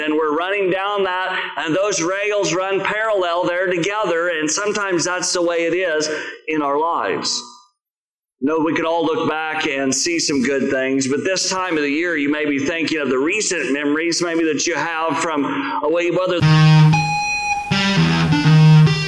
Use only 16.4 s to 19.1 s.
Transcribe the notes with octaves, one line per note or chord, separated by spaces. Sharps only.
D#3
G#5
G3
E2
D4
D#3
G4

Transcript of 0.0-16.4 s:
And we're running down that, and those rails run parallel there together. And sometimes that's the way it is in our lives. No, we could all look back and see some good things, but this time of the year, you may be thinking of the recent memories, maybe that you have from a way whether